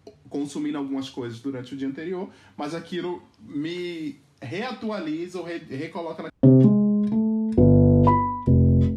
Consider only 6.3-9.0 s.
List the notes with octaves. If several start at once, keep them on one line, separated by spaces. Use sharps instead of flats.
C3
G#3
A3
G1
B5
F1